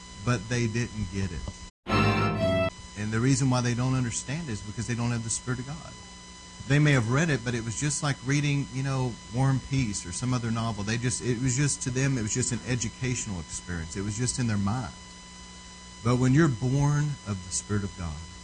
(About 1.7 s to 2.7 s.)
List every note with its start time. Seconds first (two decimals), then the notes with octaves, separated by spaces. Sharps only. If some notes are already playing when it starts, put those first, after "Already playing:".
1.89 A1 G#2 D#3 F4 G4 E6
2.36 F#2 E5